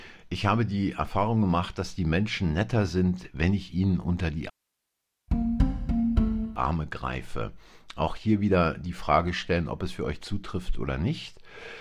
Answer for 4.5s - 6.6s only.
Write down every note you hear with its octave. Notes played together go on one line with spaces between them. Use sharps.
A#3
C4
A#3
A3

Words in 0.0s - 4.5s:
ich habe die Erfahrung gemacht, dass die Menschen netter sind, wenn ich ihnen unter die